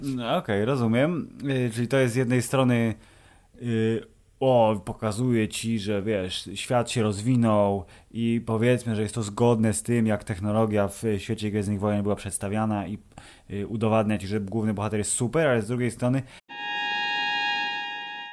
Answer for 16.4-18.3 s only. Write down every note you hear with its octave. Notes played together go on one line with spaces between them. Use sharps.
G#5 A#5